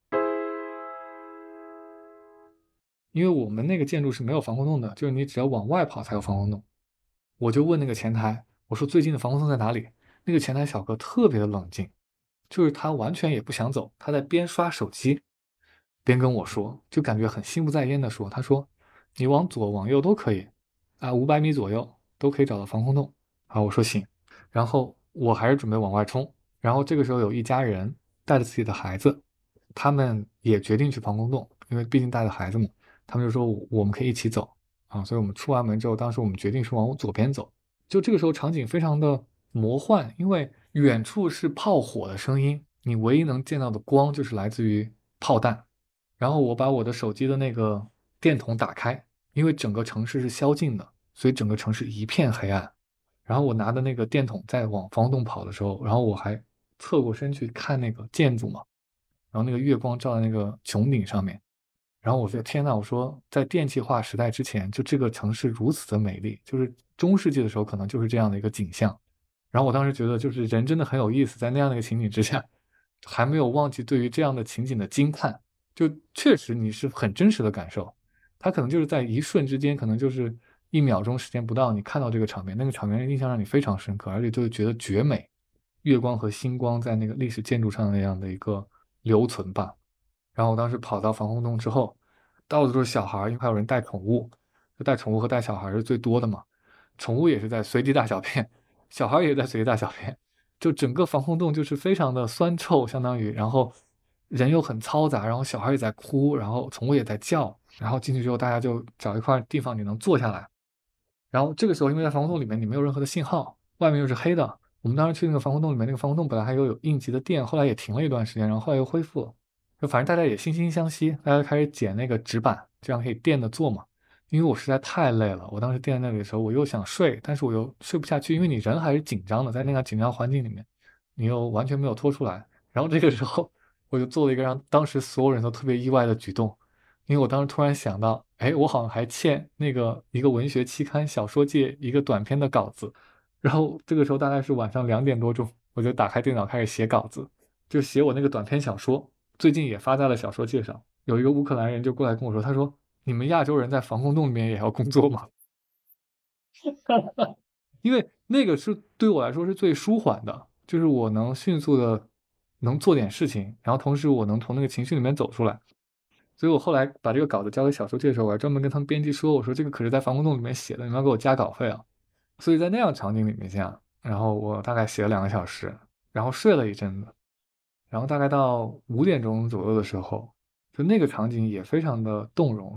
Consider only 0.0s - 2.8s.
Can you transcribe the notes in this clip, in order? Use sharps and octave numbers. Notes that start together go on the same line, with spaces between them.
E4 G#4 C5